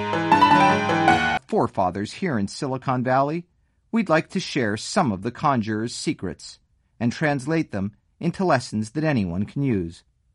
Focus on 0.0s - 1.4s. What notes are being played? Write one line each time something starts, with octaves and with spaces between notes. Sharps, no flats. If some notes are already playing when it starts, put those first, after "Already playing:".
Already playing: G#2 A#5
E3
G2 A5
B5
D3 F#3 A5
G5
G#2
E3
D#2 F#5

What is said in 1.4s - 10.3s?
forefathers here in Silicon Valley, we'd like to share some of the conjurer's secrets and translate them into lessons that anyone can use.